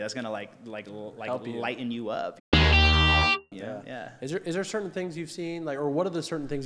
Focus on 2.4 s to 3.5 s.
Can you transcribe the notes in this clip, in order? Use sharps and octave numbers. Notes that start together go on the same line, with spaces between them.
D#2 B2 G#3
G4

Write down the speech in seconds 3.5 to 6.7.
You know? Yeah. Is there is there certain things you've seen like, or what are the certain things